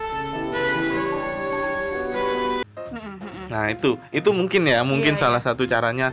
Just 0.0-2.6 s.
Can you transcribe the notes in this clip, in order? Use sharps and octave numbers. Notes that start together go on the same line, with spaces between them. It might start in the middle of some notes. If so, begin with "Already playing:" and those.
Already playing: A4
C#3
E3 B3 E4 G4
C#3 B4
E3 B3 E4 G4
G3 C#5
D4 G4
G3
D4 G4
G3
B3 F#4
G3 B4
B3 F#4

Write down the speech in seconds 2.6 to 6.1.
Mm-mm, Nah itu itu mungkin ya mungkin Iya, salah satu caranya.